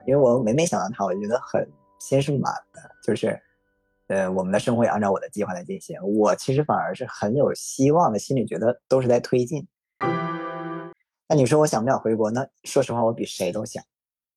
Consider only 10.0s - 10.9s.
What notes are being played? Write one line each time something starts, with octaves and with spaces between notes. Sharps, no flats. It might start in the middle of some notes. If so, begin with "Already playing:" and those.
E3 F3 G4 G5 D6 B6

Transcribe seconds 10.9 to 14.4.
那你说我想不想回国？那说实话，我比谁都想。